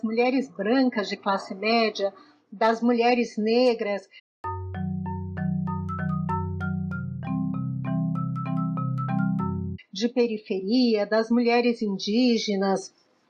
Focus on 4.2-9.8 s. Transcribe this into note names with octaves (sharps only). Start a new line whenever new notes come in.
F#2 D#6
D#3 F#3
F#2
D#3 F#3
F#2 D#6
E6
D#3 F#3
D#6
F#2 E6
D#3 F#3 F6
C3 F6
E3 G3 C4
C3
E3 G3 C4
C3 E6
E6
E3 G3 C4
E6
C3
E6
E3 G3 C4
F6
F#2 E6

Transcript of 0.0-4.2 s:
mulheres brancas de classe média, das mulheres negras